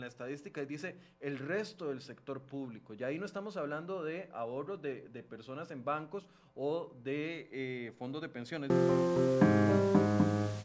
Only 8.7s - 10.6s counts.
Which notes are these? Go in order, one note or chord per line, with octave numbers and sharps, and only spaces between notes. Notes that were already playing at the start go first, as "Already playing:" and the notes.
Already playing: C3 F3
C4
C3
G#2
G3
G#2
G#2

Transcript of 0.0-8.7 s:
la, estadística y dice el resto del sector público. Y ahí no estamos hablando de ahorros de, de personas en bancos o de eh, fondos de pensiones.